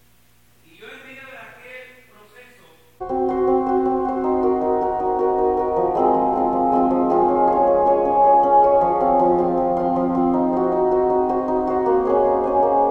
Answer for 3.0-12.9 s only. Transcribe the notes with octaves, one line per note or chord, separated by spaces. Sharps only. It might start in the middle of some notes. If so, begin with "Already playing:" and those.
Already playing: F#4 C5
C4
F#4 C5
C4
F#4 C5
C4
F#4 C5
D#4
F#4 A#4
D#4
F#4 A#4
D#4
F#4 A#4
D#4
F#4 A#4
F3
G#3 C4 F4
F3
G#3 C4 F4
F3
G#3 C4 F4
F3
G#3 C4 F4
C#4
G#4 C#5
C#4
G#4 C#5
C#4
G#4 C#5
C#4
G#4 C#5
F3
C4 F4
F3
C4 F4
F3
C4 F4
F3
C4 F4
D#4
F#4 C5
D#4
F#4 C5
D#4
F#4 C5
D#4
F#4 C5
A#3
C#4 G#4 C5
A#3
C#4 G#4 C5
A#3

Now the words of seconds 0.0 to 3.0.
Y yo en medio de aquel proceso